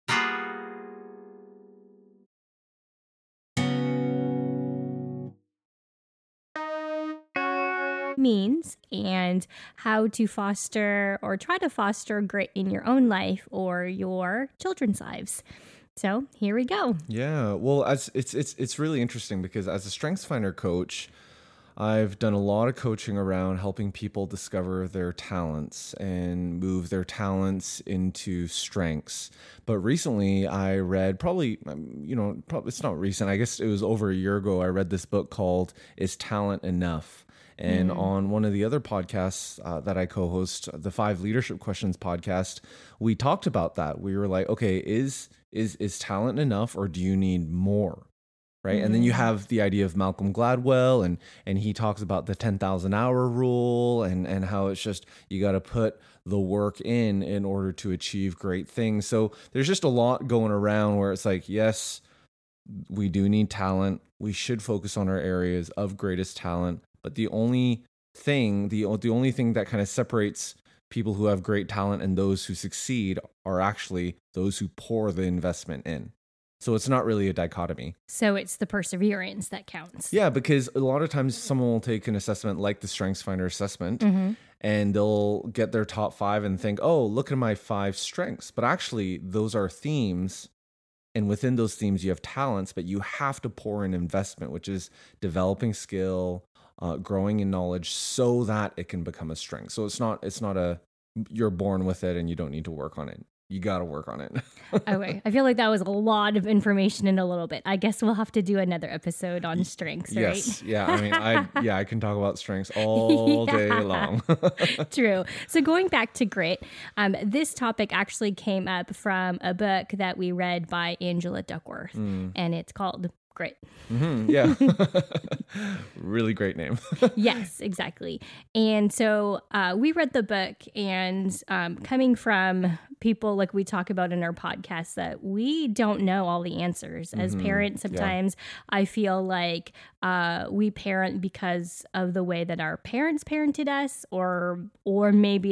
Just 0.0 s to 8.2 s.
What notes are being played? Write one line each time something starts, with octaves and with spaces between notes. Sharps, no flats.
G3 A#3 B3 F4 F#4 G#4
A2 C#3 F#3 B3 C#4 F#4
D#4
C#4 F#4